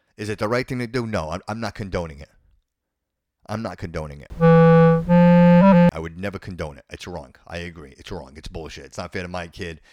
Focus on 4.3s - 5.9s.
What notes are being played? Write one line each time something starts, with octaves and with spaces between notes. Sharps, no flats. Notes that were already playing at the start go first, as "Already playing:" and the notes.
E3
F3
G3
F3